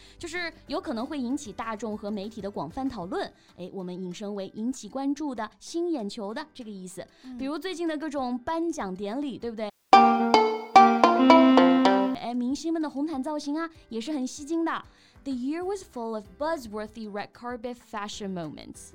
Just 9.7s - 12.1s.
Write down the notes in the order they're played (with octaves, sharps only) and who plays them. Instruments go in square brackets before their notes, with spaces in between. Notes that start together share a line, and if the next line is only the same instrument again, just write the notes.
[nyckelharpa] A#3 [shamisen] G4
[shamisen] A4
[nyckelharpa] A#3 [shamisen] G4
[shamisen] F4
[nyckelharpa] C4
[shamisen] E4
F3
G3